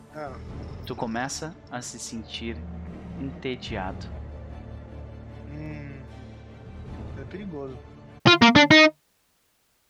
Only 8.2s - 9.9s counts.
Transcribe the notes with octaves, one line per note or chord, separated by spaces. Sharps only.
F4
A#3
D4
D#4